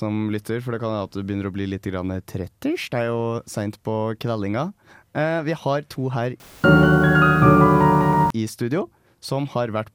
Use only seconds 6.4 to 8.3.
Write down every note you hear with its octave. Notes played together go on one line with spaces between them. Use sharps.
D#2 D3 F#3 F6
F#6
G#6
F6
D#6
D#2 D3 F#3 D6
B5
A#5
A#5
A#5